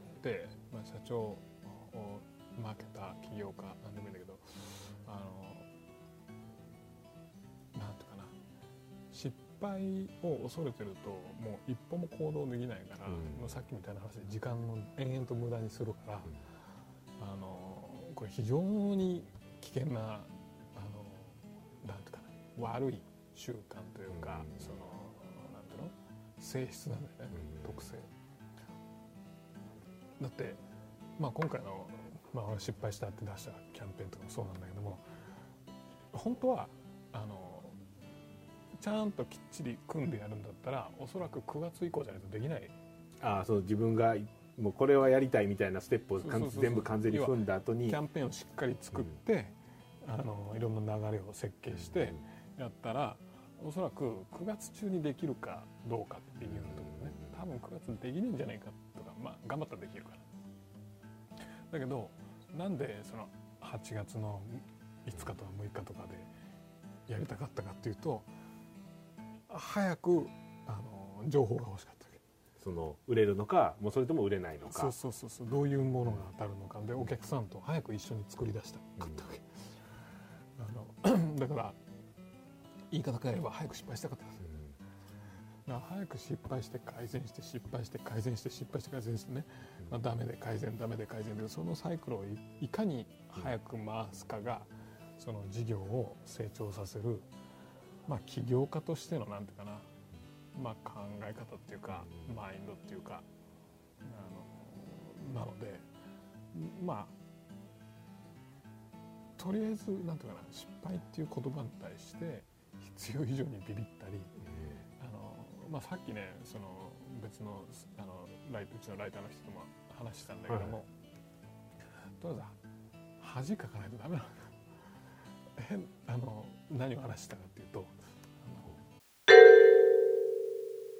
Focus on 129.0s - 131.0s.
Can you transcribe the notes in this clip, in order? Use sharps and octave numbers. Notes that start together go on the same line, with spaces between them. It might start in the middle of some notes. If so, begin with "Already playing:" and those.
G4 A4 A#4 C5 F#5